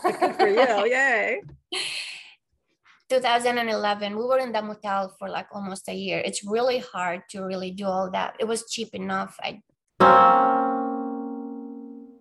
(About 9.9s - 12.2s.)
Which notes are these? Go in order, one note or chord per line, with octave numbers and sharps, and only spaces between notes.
A#3 C4 C#4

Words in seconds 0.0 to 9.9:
Good for you. Yay. 2011 we were in the motel for like almost a year. It's really hard to really do all that. It was cheap enough. I